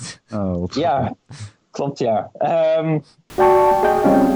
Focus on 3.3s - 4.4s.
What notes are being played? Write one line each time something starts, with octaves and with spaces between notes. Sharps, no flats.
F#4 D5 G5 A5 C#6
G#4 D#5 G5
G3 C4 C#4 F4